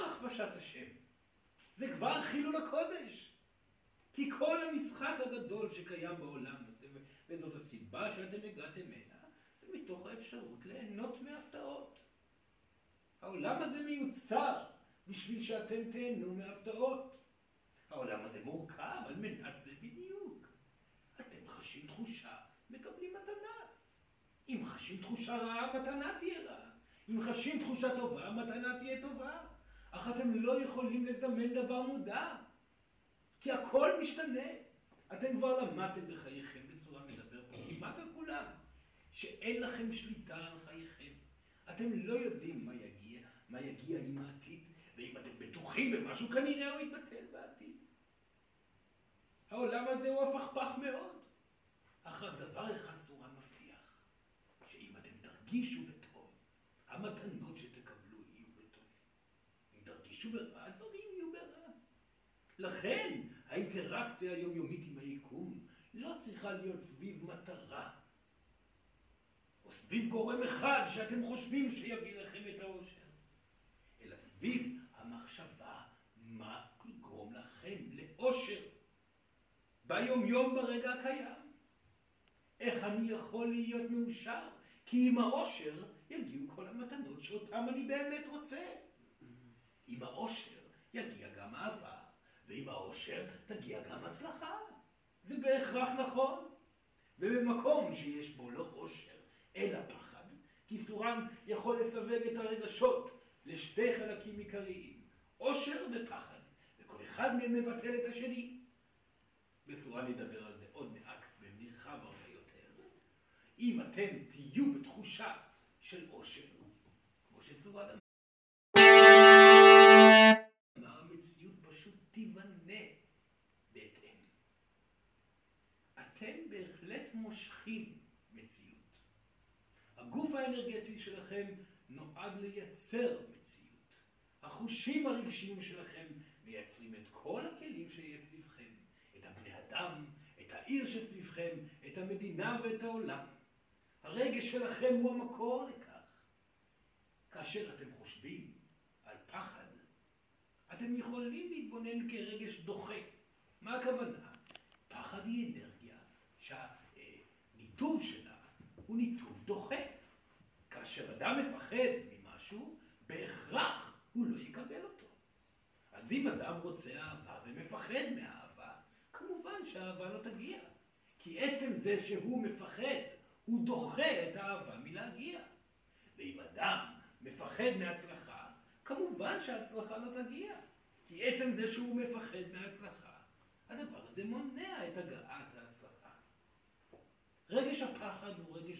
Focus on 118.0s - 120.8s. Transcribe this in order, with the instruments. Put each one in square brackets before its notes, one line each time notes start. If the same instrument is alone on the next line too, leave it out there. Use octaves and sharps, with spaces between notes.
[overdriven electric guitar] A3 [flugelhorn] G4